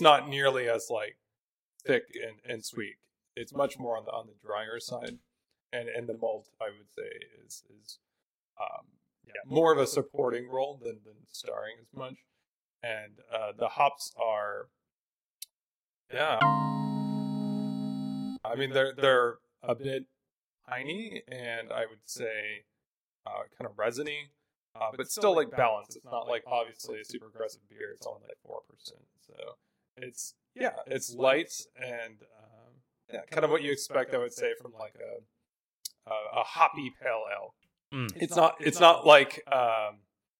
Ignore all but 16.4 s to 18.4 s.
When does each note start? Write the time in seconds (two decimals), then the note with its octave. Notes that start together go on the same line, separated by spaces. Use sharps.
16.41 D3 G#3 C4 F5 A#5 C6